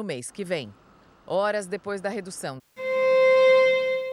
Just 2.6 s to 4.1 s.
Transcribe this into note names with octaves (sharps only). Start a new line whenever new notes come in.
C5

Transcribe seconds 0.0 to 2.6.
mês que vem. Horas depois da redução